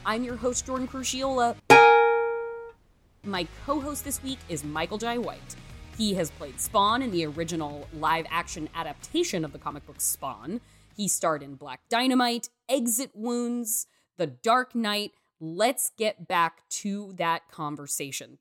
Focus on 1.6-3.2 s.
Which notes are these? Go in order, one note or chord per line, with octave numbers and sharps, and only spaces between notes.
A#4 G#5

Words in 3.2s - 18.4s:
My co host this week is Michael Jai White. He has played Spawn in the original live action adaptation of the comic book Spawn. He starred in Black Dynamite, Exit Wounds, The Dark Knight. Let's get back to that conversation.